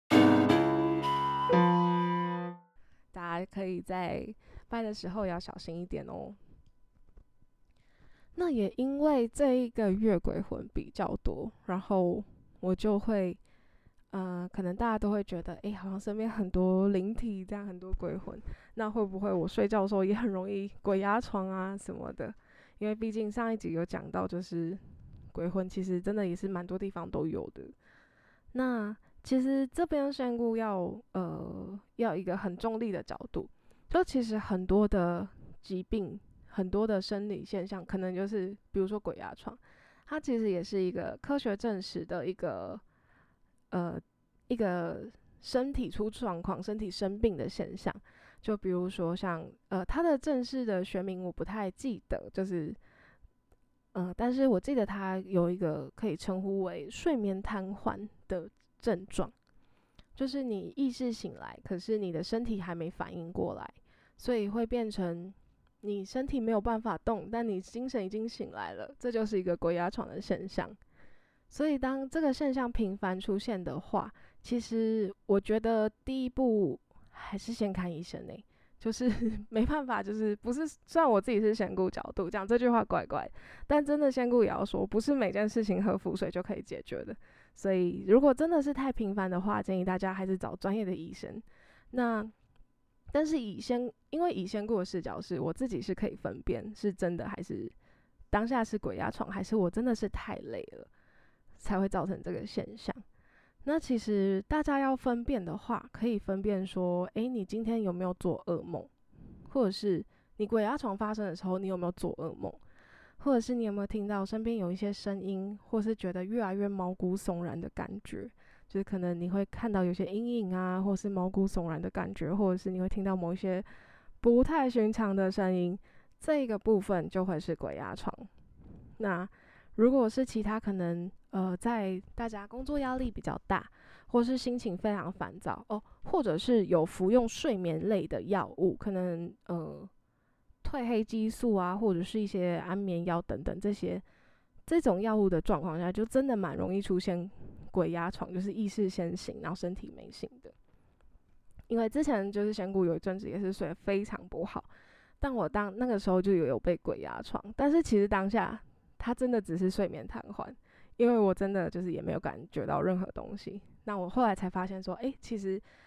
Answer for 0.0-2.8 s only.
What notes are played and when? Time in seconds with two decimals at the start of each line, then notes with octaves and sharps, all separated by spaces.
0.11 C2 G#2 B3 D#4
0.49 C#2 E4
1.02 B5
1.49 F3 B4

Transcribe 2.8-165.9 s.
大家可以在拜的时候要小心一点哦。那也因为这一个月鬼魂比较多，然后我就会，呃，可能大家都会觉得，哎，好像身边很多灵体，这样很多鬼魂，那会不会我睡觉的时候也很容易鬼压床啊什么的？因为毕竟上一集有讲到，就是鬼魂其实真的也是蛮多地方都有的。那其实这边的仙姑要，呃，要一个很中立的角度，就其实很多的疾病。很多的生理现象，可能就是比如说鬼压床，它其实也是一个科学证实的一个呃一个身体出状况、身体生病的现象。就比如说像呃它的正式的学名我不太记得，就是嗯，但是我记得他有一个可以称呼为睡眠瘫痪的症状，就是你意识醒来，可是你的身体还没反应过来，所以会变成你身体没有办法动，但你精神已经醒来了，这就是一个鬼压床的现象。所以当这个现象频繁出现的话，其实我觉得第一步还是先看医生呢。就是没办法，就是不是。虽然我自己是仙姑角度讲这句话怪怪，但真的仙姑也要说，不是每件事情喝符水就可以解决的。所以如果真的是太频繁的话，建议大家还是找专业的医生。那但是以仙，因为以仙姑的视角是我自己是可以分辨是真的还是当下是鬼压床，还是我真的是太累了才会造成这个现象。那其实大家要分辨的话，可以分辨说，诶，你今天有没有做噩梦，或者是你鬼压床发生的时候，你有没有做噩梦，或者是你有没有听到身边有一些声音，或是觉得越来越毛骨悚然的感觉，就是可能你会看到有些阴影啊，或是毛骨悚然的感觉，或者是你会听到某一些不太寻常的声音，这个部分就会是鬼压床。那如果是其他可能。呃，在大家工作压力比较大，或是心情非常烦躁哦，或者是有服用睡眠类的药物，可能呃褪黑激素啊，或者是一些安眠药等等这些这种药物的状况下，就真的蛮容易出现鬼压床，就是意识先醒，然后身体没醒的。因为之前就是仙姑有一阵子也是睡得非常不好，但我当那个时候就有有被鬼压床，但是其实当下他真的只是睡眠瘫痪。因为我真的就是也没有感觉到任何东西，那我后来才发现说，哎，其实